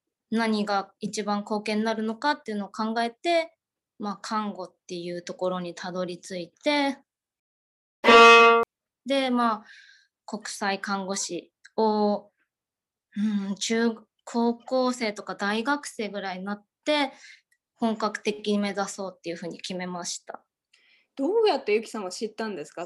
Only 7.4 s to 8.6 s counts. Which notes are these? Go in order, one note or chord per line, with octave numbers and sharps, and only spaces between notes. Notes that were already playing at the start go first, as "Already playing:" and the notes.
A#3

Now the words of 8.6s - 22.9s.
でまあ国際看護師を、うん、中高校生とか大学生ぐらいになって本格的に目指そうっていうふうに決めました。どうやってゆきさんは知ったんですか？